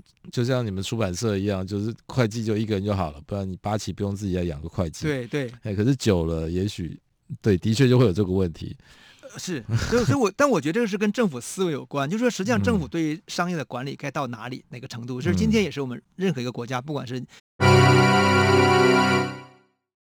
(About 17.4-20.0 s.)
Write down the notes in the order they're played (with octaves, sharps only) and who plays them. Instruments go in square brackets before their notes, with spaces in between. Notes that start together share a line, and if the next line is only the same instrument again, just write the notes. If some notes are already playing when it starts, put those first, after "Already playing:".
[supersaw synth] G2 C3 F#4 B5 F6 D7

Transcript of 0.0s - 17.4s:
就像你们出版社一样，就是会计就一个人就好了，不然你八旗不用自己再养个会计。对对，哎，可是久了，也许对，的确就会有这个问题。是，所以所以我但我觉得这个是跟政府思维有关，就是说实际上政府对于商业的管理该到哪里哪个程度，就是今天也是我们任何一个国家，不管是